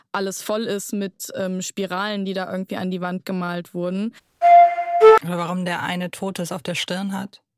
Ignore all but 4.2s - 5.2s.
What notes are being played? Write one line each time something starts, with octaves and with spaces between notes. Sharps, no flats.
F5
A4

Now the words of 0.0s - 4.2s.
alles voll ist mit ähm, Spiralen, die da irgendwie an die Wand gemalt wurden.